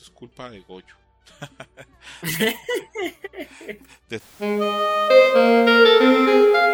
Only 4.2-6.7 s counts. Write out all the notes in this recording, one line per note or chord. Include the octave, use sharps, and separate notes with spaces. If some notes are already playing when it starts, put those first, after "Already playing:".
G#3
D#5
C5
A#3
A#4
A4
C4
G#4
F5